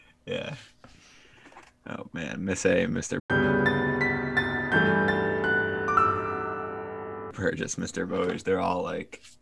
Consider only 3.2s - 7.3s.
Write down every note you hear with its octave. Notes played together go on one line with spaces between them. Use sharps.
D2 C#3 G3 B3 G6
A6
B6
A6
G2 E3 A3 G6
A6
F#6
D6
E6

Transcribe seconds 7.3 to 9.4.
Burgess, Mr. Voge, they're all like